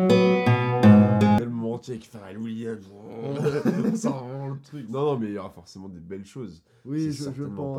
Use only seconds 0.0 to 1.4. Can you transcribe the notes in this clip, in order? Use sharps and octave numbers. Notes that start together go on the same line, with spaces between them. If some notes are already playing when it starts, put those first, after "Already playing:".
Already playing: F#3
B3
B2
G#2
G#3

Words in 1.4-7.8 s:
L'album entier avec Pharrell Williams. ça rend le truc. Non, non, mais il y aura forcément des belles choses. Oui, je, pense.